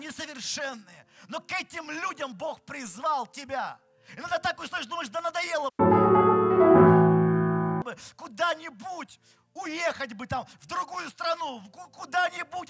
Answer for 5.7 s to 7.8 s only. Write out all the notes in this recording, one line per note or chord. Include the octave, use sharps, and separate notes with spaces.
A2 F#3 A4
G#4
F#4
G#4
A4
F#4
E4
A2 E3 F#4